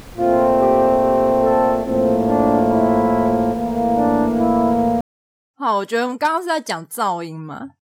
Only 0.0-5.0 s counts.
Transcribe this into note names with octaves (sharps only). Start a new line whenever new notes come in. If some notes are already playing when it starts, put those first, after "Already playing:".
A#2 A3 C4 F4
G4
G4
A4
A2 F3 A#3 C4
D4
E4
A2 E3 A#3
D4
E4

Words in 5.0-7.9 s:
好，我觉得我们刚刚是在讲噪音嘛。